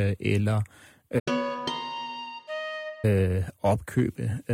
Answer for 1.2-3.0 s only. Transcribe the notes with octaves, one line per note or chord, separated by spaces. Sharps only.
B3 C#5
A#5 C6
D#5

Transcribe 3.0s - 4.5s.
opkøbe